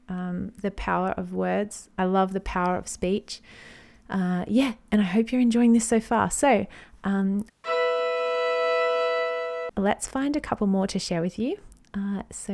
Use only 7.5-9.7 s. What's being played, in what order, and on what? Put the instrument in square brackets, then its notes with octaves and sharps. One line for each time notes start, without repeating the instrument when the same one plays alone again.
[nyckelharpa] B4 E5